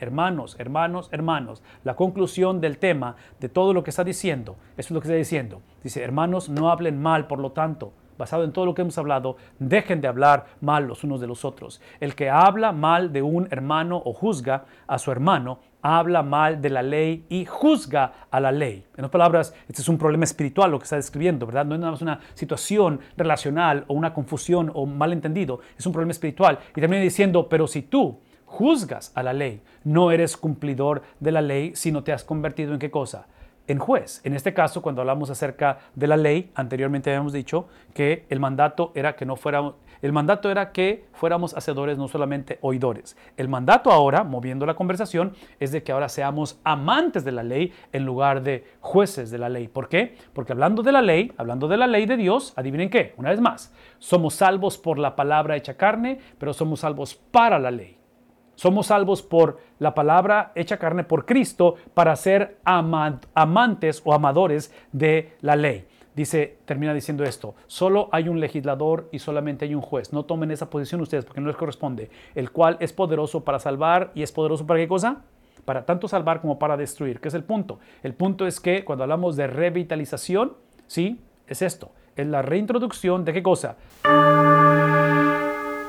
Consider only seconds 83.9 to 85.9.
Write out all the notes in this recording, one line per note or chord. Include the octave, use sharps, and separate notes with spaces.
D#3 D4 G#4 D5